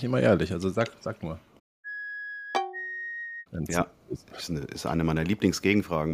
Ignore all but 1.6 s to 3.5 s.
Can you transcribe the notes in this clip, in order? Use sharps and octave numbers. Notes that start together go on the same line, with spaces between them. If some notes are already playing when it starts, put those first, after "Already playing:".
G#6
F#4 G5
A#6